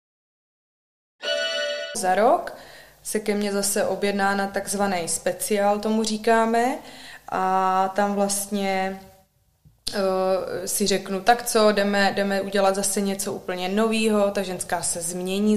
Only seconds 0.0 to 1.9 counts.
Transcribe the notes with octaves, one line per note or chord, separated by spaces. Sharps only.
D5 E5 F#6 A#6